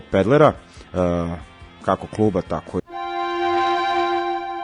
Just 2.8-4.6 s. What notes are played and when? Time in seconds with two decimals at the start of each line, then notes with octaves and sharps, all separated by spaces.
2.91 F4 G5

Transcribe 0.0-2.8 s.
Pedlera, e, kako kluba, tako